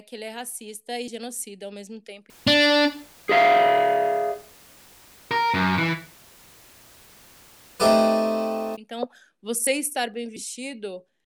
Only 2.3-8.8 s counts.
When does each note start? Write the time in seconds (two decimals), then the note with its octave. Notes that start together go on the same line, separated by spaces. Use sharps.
2.47 D4
3.29 G#4 D5 E5 F5
5.31 A#4
5.54 F#2
5.78 E3
7.80 A3 C4 D#4 G4 A4 B4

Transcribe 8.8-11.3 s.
Então, você estar bem vestido